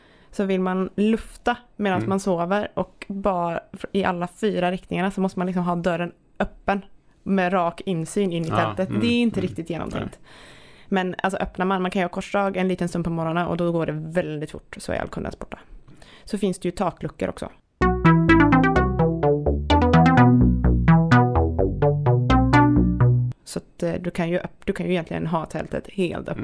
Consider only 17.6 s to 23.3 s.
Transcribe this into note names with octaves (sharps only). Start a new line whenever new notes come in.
B1 F#4
E3 E4
A1 E4
D4
E3 C4
G4
C2 F#4
E3
D3
D2
E2 D4
B3
E3 B3
C4
B2 B3
B1
B1
E3
B2 B3
E2
G1
D3
B2
B1 C4
B2 D4
B1
B2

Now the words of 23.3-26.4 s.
Så att eh, du kan ju, öpp- du kan ju egentligen ha tältet helt Mm.